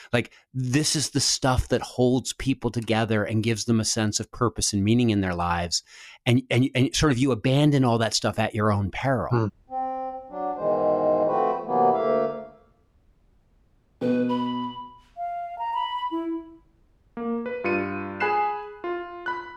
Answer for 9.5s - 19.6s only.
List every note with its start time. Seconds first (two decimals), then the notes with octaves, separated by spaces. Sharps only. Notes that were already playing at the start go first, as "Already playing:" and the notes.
9.70 C4
10.30 F#3 D4
10.57 G#2 B2 D#3 E3 G#3 C5
11.28 F3 A3 C4 F#4 B4 C5
11.66 C3 E3 F#3 A#3 B3
11.94 D2 A3 A#3 E5 F5
14.01 B2 B4
14.29 B5
15.17 F5
15.59 A#5
15.74 B5
16.11 E4
17.17 A#3
17.46 B4
17.64 G2 F4 C#7 D#7
18.20 G#4 G#5 B5 F#6 C7 E7
18.84 F4
19.26 B5 F#6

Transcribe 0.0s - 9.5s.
Like this is the stuff that holds people together and gives them a sense of purpose and meaning in their lives. And and and sort of you abandon all that stuff at your own peril.